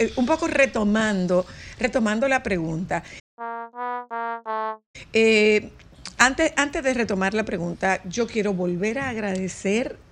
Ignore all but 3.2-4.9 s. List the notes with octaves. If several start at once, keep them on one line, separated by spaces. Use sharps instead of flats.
A#3
B3
A#3
A3